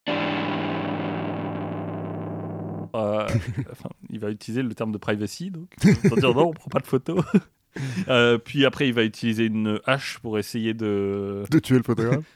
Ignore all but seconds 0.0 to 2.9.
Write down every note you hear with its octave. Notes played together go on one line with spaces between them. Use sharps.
G#2 E3 G3 D4